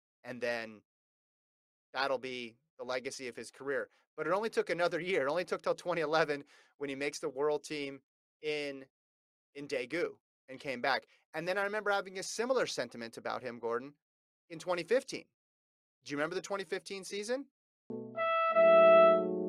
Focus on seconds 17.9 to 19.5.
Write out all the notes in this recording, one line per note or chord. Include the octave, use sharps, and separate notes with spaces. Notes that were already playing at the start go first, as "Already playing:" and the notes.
Already playing: B2 A3
E5
G#2 F#3 A3 E5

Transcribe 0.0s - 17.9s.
And then that'll be the legacy of his career. But it only took another year. It only took till 2011 when he makes the world team in in Daegu and came back. And then I remember having a similar sentiment about him, Gordon, in 2015. Do you remember the 2015 season?